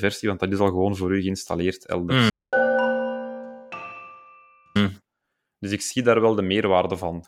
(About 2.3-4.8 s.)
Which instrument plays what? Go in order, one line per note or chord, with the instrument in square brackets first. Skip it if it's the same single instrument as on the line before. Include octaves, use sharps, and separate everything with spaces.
[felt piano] A#3 D5 G5 [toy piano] C5
[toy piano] B5
[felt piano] D6 E7